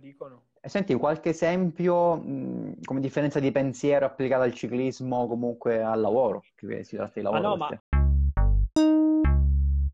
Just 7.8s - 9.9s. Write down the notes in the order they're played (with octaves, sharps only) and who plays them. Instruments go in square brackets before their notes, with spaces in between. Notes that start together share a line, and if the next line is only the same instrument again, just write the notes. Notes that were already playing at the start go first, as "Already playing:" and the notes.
[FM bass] C#2
G1
D#4
C#2